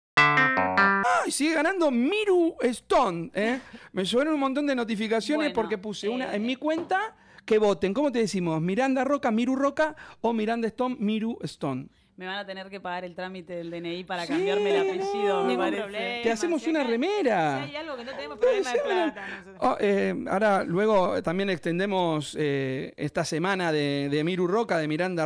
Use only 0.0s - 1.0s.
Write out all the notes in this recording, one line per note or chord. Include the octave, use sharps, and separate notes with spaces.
D3 E5
C4
F#2
G3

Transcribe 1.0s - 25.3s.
¡ay! sigue ganando Miru Stone. ¿eh? Me llovieron un montón de notificaciones Bueno, porque puse una eh, en mi cuenta que voten. ¿Cómo te decimos? ¿Miranda Roca, Miru Roca o Miranda Stone, Miru Stone? Me van a tener que pagar el trámite del DNI para Sí, cambiarme el apellido, no. me Ningún parece. problema. Te hacemos si una acá- remera. Si hay algo que no tenemos problema de plata. Oh, eh, ahora, luego también extendemos eh, esta semana de, de Miru Roca, de Miranda